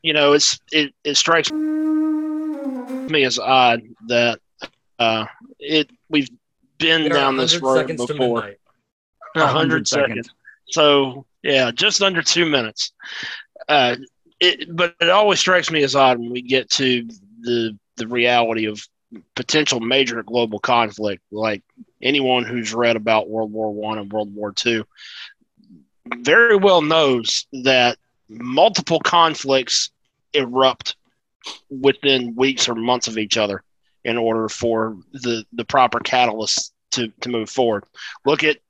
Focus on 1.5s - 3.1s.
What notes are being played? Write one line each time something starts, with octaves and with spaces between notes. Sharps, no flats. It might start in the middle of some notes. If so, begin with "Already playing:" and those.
Already playing: D#4
C#4
C4
B3
C4